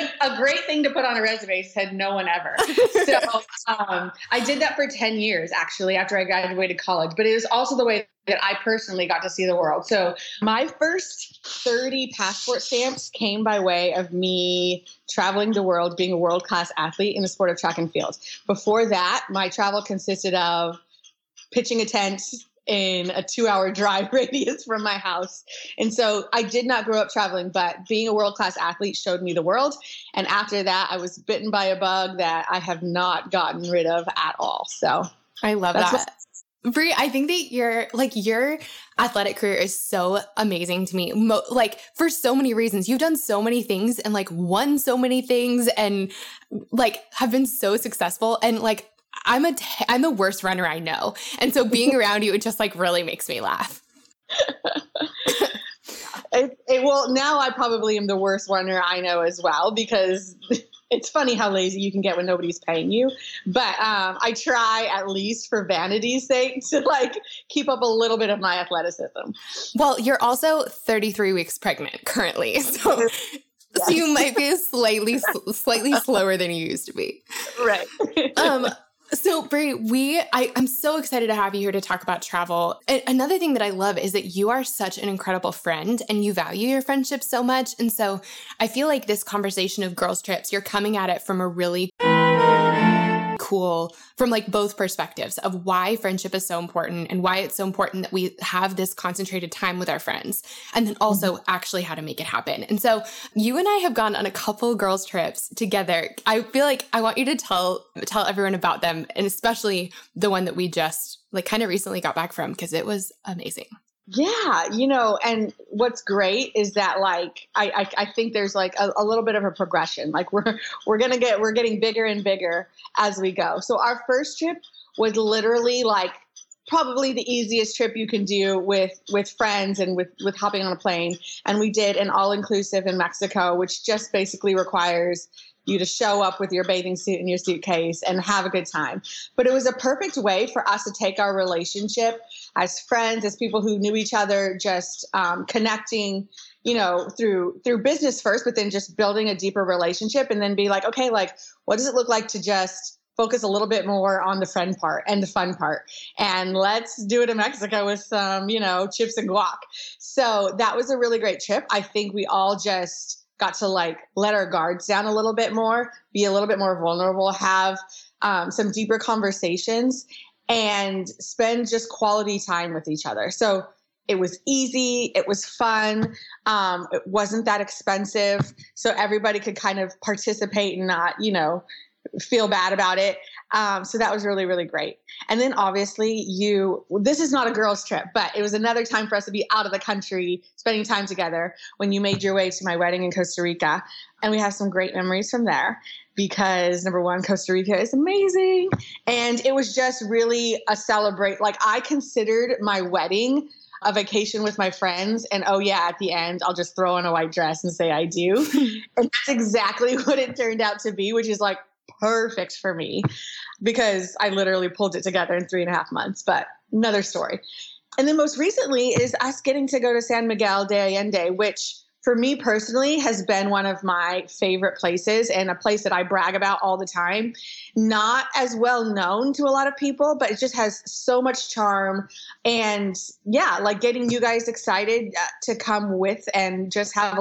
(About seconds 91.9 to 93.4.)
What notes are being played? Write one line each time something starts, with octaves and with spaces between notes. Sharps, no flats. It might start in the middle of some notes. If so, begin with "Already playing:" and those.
E3 A3 C4 B4
E3 G#3 C4 D#4 A#4
F3 A3 D4 A4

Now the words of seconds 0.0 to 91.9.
a great thing to put on a resume. Said no one ever. so um, I did that for ten years actually after I graduated college. But it was also the way that I personally got to see the world. So my first 30 passport stamps came by way of me traveling the world, being a world class athlete in the sport of track and field. Before that, my travel consisted of pitching a tent in a two hour drive radius from my house. And so I did not grow up traveling, but being a world class athlete showed me the world. And after that, I was bitten by a bug that I have not gotten rid of at all. So I love that. What- Bri, I think that your like your athletic career is so amazing to me. Mo- like for so many reasons, you've done so many things and like won so many things and like have been so successful. And like I'm a t- I'm the worst runner I know, and so being around you, it just like really makes me laugh. it, it, well, now I probably am the worst runner I know as well because it's funny how lazy you can get when nobody's paying you. But um, I try at least for vanity's sake to like keep up a little bit of my athleticism. Well, you're also 33 weeks pregnant currently, so. Yes. So you might be slightly slightly slower than you used to be. Right. um so, Bri, we I, am so excited to have you here to talk about travel. another thing that I love is that you are such an incredible friend and you value your friendship so much. And so I feel like this conversation of girls trips, you're coming at it from a really